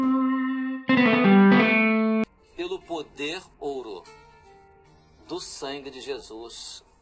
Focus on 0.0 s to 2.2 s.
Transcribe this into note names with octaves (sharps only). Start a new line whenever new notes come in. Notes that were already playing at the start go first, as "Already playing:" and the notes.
Already playing: C4
C4
B3
A3
B3
G3
B3
A3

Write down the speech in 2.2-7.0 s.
pelo poder ouro do sangue de Jesus,